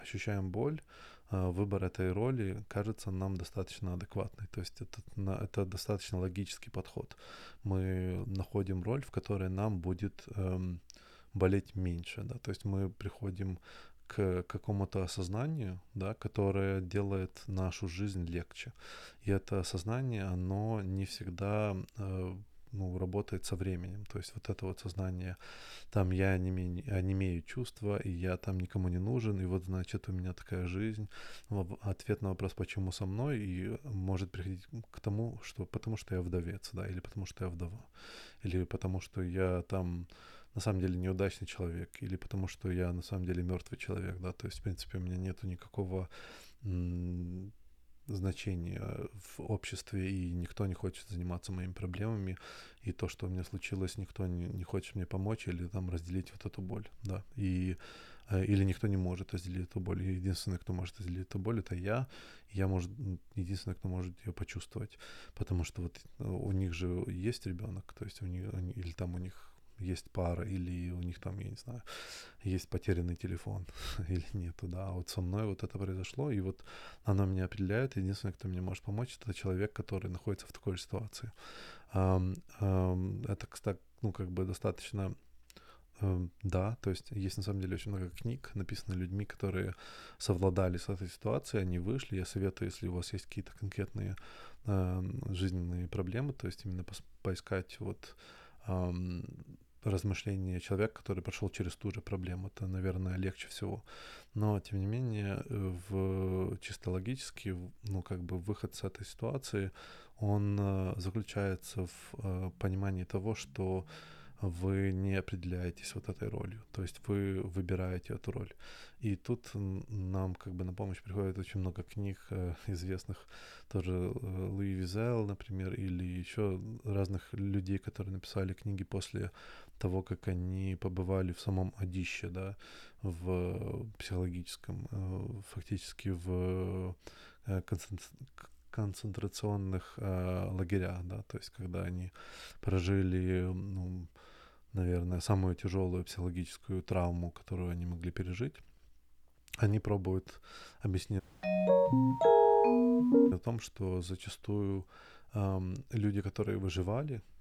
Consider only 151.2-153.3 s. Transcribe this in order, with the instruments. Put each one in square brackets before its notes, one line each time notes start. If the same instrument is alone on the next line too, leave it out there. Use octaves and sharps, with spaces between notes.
[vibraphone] F#3 D#5
[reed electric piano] A#4 C#5 [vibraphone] A#5
[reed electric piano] B2 C4
[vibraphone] G#4 G#5 A#5 [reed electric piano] A#4 E5
[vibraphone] B3
[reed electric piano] C#4 A#4